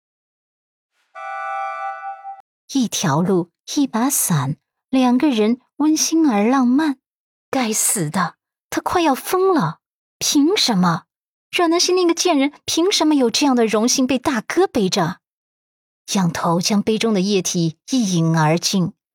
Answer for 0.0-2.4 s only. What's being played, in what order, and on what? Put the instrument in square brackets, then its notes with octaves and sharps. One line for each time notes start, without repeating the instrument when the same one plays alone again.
[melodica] E5 F#5 D6 [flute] G5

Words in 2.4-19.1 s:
一条路，一把伞，两个人温馨而浪漫。该死的，他快要疯了！凭什么？阮南希那个贱人凭什么有这样的荣幸被大哥背着？仰头将杯中的液体一饮而尽，